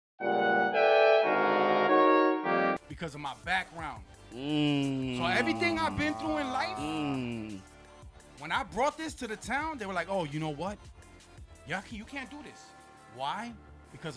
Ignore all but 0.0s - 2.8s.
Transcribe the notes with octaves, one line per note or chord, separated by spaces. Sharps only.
C#2 A#2 G3 F#5
A4 B4 D5 E5 G5 G#5
G#1 G#2 D3 F#4 A#4 F5
D#4 F#4 A#4 C#5
F2 D#3 G3 A#3 D#4 G4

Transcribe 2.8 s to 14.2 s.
because of my background. Mm. So everything I've been through in life, Mm. when I brought this to the town, they were like, "Oh, you know what? Y'all can, you can't do this. Why? Because